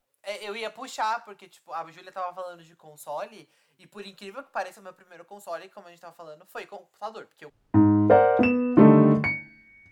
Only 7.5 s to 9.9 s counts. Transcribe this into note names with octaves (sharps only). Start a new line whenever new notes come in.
G#2
A#4 C5 D5 F#5
B3 E7
D3 D#3 G3 A3 D#4
C#7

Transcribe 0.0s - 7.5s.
É, eu ia puxar, porque, tipo, a Júlia tava falando de console, e por incrível que pareça, o meu primeiro console, como a gente tava falando, foi computador, porque eu